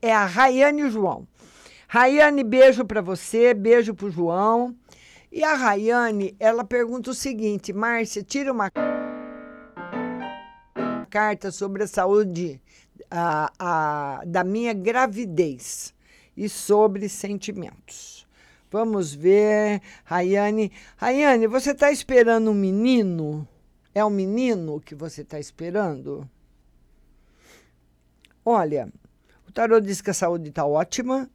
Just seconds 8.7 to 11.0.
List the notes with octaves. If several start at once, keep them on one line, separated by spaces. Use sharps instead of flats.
D2 B3 D4 D#4 D#5
F3
A#1 B3 A4 A5
G5 A#5
B2 E3 G#3 E6